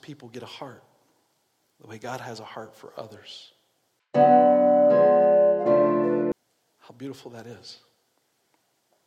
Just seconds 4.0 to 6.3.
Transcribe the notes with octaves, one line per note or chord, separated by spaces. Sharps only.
D3 F#3 B3 D5
F3 G#3 B3
F5
C#3 F3 A3 D4 F4 D5
B4